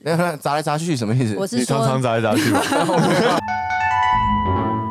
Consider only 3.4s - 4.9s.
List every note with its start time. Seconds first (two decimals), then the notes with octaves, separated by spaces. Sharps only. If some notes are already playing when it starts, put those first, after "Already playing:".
Already playing: G#2 A5
3.48 F#5
3.70 F#5
3.80 A5
3.91 B5
4.03 B5
4.13 A2
4.24 G#2
4.35 E2
4.45 F#2
4.56 A2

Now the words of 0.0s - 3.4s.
那砸来砸去什么意思？我是你常说，常砸来砸去，